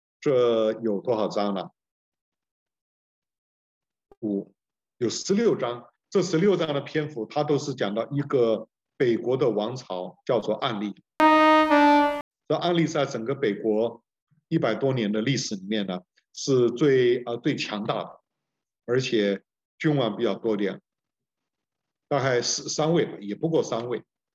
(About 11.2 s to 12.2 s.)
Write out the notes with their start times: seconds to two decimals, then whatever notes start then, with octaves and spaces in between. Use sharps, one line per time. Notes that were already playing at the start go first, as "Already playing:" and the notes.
Already playing: D#4
11.70 D4